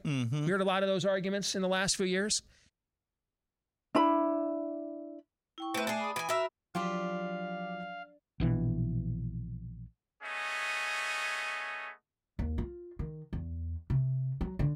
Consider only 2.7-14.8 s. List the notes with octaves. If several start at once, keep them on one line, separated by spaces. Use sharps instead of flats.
D4 E4 B5
E4 G5 C#6
A3 C4 B4 E5
D4 G#4
B5 D#6
E3 G#5
F#4 A#4 E5 B5
F3 F#3 D4 F4 G4 F5 B5
A#1 B2 E3
A3 B3 C#4 G#4 D#5
D#2
F4
D#3
E2
C3
F#3
D3